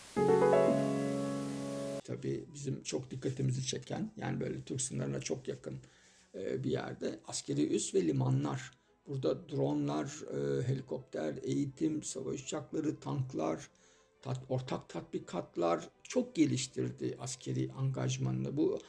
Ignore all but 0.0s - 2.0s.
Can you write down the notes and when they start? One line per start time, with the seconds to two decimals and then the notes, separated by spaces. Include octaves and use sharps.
0.16 C#3 F#3 A3 G#4
0.28 F#4 A4
0.41 G#4 B4
0.53 C#5 E5
0.65 C#3 G#3